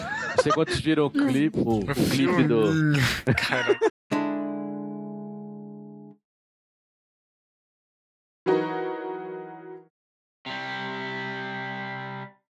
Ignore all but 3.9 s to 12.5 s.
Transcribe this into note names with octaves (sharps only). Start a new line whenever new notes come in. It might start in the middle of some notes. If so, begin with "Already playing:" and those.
D3 G#3 D4 E4
E3 F#3 D#4 F#4 A#4
C3 G3